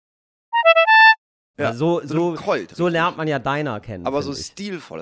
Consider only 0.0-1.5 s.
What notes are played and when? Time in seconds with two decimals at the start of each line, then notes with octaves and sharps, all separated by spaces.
0.53 A#5
0.64 E5
0.75 E5
0.86 A5